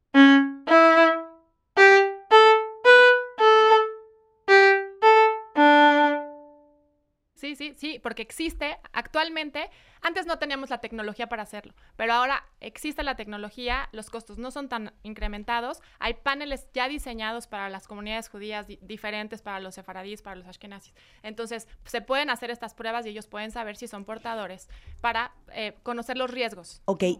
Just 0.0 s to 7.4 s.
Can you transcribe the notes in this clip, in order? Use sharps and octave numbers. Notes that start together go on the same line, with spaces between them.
C#4
E4
G4
A4
B4
A4
G4
A4
D4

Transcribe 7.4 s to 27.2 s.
sí, sí, sí, porque existe actualmente, antes no teníamos la tecnología para hacerlo, pero ahora existe la tecnología, los costos no son tan incrementados, hay paneles ya diseñados para las comunidades judías di- diferentes, para los sefaradíes, para los ashkenazis. Entonces, se pueden hacer estas pruebas y ellos pueden saber si son portadores para eh, conocer los riesgos. Ok, y-